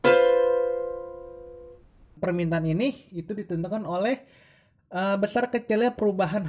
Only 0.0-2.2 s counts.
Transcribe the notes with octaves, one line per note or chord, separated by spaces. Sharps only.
F4 B4 C5